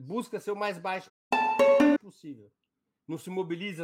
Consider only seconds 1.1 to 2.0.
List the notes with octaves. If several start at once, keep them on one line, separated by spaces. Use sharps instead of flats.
A5
C#5
D4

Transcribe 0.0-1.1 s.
busca ser o mais baixo